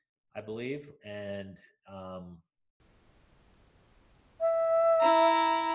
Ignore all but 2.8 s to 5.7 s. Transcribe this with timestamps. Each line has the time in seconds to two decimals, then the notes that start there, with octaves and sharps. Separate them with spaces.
4.41 E5
5.00 E4 A#5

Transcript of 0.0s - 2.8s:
I believe. And um,